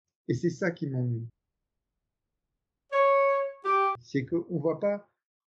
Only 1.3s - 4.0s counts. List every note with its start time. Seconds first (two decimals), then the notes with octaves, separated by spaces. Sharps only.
2.92 C#5
3.64 G4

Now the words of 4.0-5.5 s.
C'est qu'on voit pas,